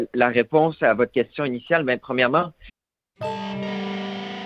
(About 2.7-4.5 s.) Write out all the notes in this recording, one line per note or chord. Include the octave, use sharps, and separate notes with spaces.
C2 G3 A4 D#5 A5
B3 A#4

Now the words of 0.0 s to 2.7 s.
la, réponse à votre question initiale, ben, premièrement,